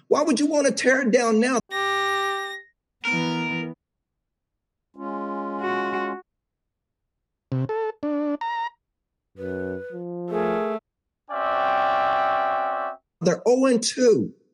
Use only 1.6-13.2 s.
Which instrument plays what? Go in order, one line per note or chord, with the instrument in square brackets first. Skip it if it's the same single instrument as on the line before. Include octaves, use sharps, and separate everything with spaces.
[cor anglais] G4 [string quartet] A#6
[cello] E3 B3 [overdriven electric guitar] A#4
[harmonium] G#3 C#4 F4
[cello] F#4
[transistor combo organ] C3
A4
D4
A#5
[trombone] F#2 [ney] B4
[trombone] F3
[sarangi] A3 [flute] G#4 [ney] A#4
[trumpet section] C4 C#4 F#4 D5 E5 G5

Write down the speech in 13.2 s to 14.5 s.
They're 0 2.